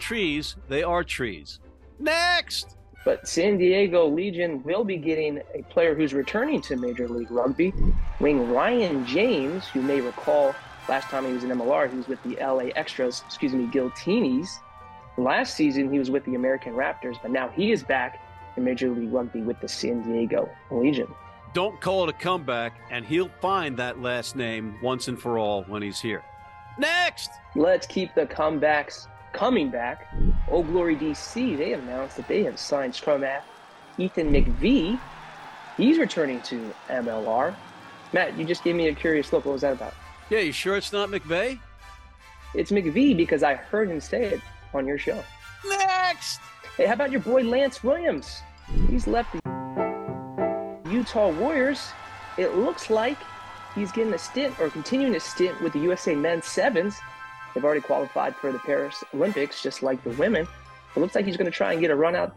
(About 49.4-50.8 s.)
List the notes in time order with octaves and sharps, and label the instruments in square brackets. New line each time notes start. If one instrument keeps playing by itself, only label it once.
[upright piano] C3
G3 E4 A4 E5
C3
G3 E4 A4 E5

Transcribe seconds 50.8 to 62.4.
Utah Warriors. It looks like he's getting a stint or continuing a stint with the USA men's sevens. They've already qualified for the Paris Olympics, just like the women. It looks like he's going to try and get a run out